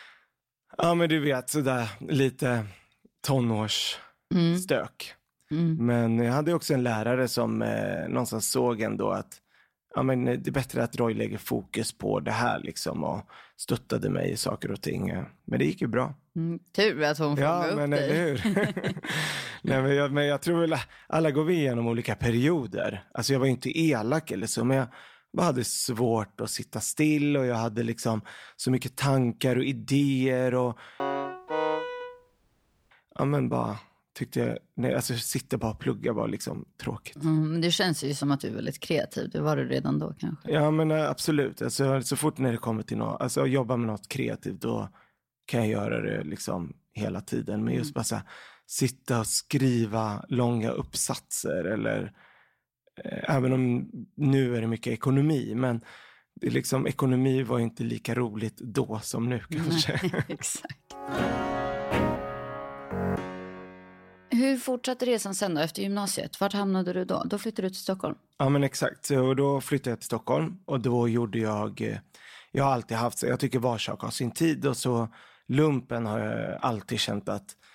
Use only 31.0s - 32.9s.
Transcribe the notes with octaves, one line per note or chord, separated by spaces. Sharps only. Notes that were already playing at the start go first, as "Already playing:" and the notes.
Already playing: C#3 F#4
D#3 B4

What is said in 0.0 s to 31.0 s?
ja, men du vet, sådär lite tonårsstök. Mm. Mm. Men jag hade också en lärare som eh, någonstans såg ändå att ja, men det är bättre att Roy lägger fokus på det här liksom och stöttade mig i saker och ting. Men det gick ju bra. Mm, tur att hon fångade ja, upp men, dig. Eller hur? Nej, men, jag, men jag tror väl alla går vi igenom olika perioder. Alltså jag var inte elak eller så, men jag bara hade svårt att sitta still och jag hade liksom så mycket tankar och idéer och